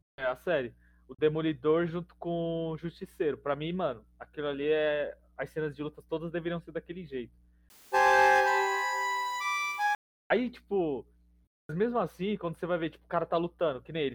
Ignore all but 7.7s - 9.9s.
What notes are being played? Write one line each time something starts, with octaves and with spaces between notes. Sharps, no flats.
G4 C5 G#5 A5
B5
D6
G#5